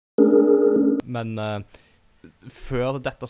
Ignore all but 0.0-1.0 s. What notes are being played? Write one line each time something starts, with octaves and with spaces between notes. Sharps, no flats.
A3 C#4 D4 G#4 A#4